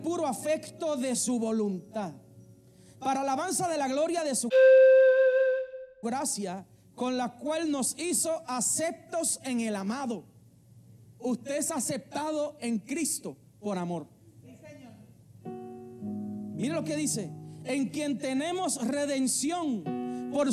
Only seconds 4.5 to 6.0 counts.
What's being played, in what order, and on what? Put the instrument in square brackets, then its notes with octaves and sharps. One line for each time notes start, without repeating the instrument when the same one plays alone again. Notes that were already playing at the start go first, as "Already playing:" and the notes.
[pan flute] C5